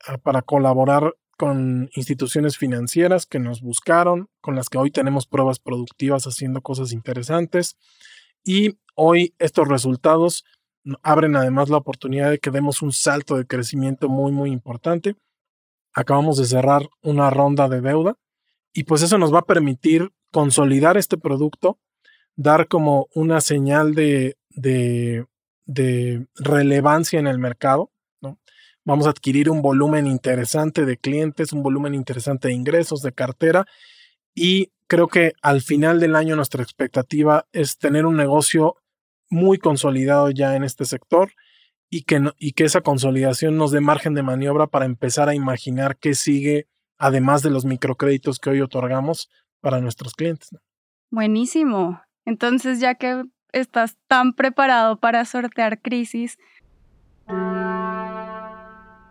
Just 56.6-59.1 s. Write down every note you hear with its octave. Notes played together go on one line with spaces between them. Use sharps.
F#3 A3 F#4 G4